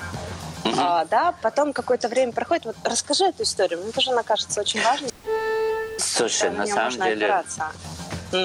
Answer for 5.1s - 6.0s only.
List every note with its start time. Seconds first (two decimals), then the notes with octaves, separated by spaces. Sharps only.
5.26 A4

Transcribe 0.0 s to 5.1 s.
А, да, потом какое-то время проходит. Вот расскажи эту историю. Мне тоже она кажется очень важной.